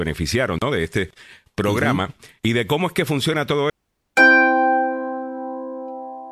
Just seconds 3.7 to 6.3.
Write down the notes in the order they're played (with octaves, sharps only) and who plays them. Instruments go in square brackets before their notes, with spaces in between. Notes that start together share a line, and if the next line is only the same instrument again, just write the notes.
[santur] C4 E4 [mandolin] G5